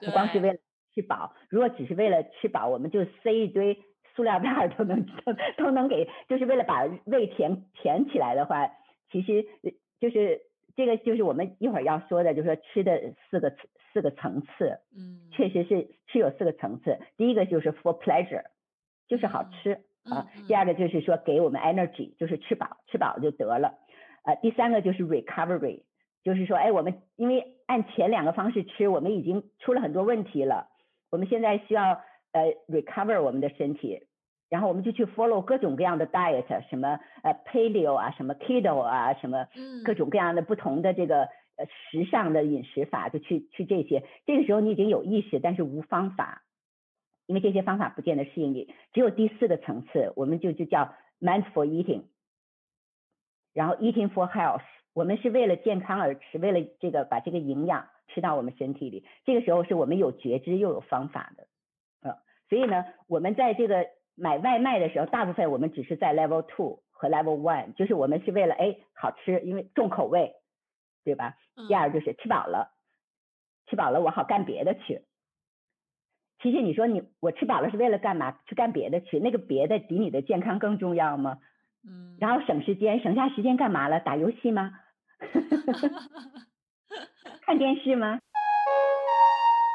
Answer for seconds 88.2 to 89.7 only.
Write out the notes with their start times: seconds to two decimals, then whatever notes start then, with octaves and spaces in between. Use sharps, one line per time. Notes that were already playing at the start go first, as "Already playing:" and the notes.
88.35 G#5
88.66 C#5
89.08 A#5